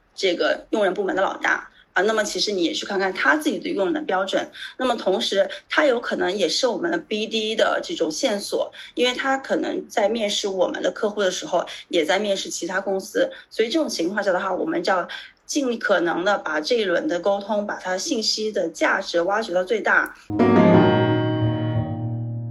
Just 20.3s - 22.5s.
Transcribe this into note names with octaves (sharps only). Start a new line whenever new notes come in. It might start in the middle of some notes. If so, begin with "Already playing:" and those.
Already playing: G#2
F#3 A#3 C#4
F3 G#3
A#2 D#3 F#3
D#4
A#2
A#2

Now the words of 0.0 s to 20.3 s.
这个用人部门的老大啊，那么其实你也去看看他自己对用人的标准。那么同时，他有可能也是我们的 BD 的这种线索，因为他可能在面试我们的客户的时候，也在面试其他公司。所以这种情况下的话，我们就要尽可能的把这一轮的沟通，把他信息的价值挖掘到最大。